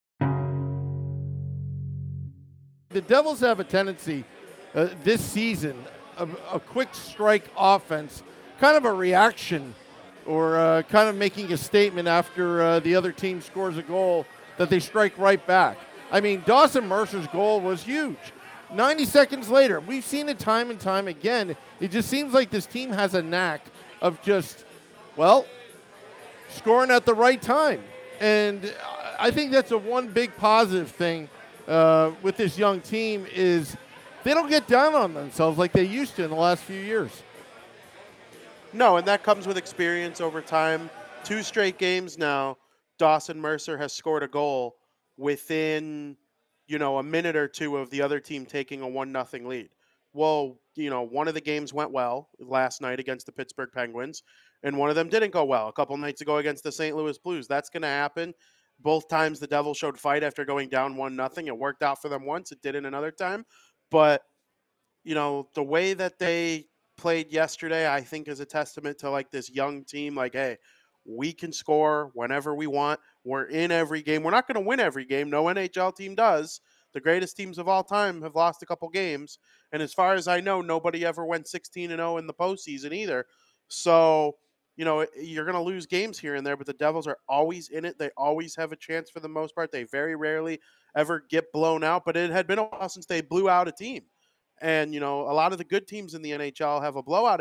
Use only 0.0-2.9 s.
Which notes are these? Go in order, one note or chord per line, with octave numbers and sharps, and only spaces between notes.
F#2 C#3